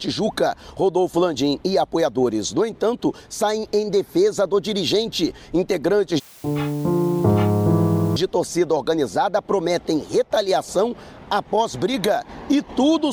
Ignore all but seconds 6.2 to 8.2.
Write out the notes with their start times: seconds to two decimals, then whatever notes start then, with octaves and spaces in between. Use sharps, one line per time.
6.44 D3
6.85 F3
7.24 G#2
7.66 E3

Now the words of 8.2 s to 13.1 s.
de torcida organizada prometem retaliação após briga. E tudo